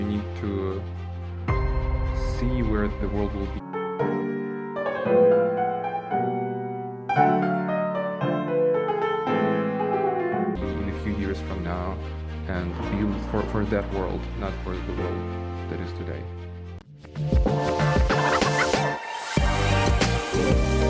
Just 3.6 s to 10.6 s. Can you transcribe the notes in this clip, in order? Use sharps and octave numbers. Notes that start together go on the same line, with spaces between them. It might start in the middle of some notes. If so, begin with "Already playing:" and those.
Already playing: D3 F#3 C#4
A4
D3 G3 A#3 A#4
D5
C#5
C5
A2 F3 G#3 B3 B4
F5
F#5
G5
B2 G3 A#3 F#5
G5
D3 F#3 A3 F#5
F5
D#5
D5
D3 F3 A3 C5
B4
A4
G#4
A4
A2 E3 G#3 C4
G#4
G4
F#4
F4
A2 F3 G#3 F#4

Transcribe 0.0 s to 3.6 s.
need to see where the world will be